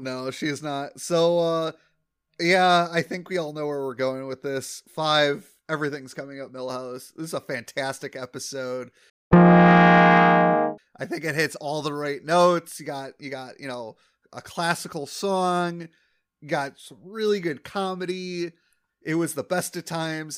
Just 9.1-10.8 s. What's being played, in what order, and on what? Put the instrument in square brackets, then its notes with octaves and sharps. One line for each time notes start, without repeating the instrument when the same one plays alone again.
[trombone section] D#3 G#3 A#3 [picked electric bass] F3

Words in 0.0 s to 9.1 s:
No, she is not. So, uh, yeah, I think we all know where we're going with this. Five, everything's coming up Milhouse. This is a fantastic episode.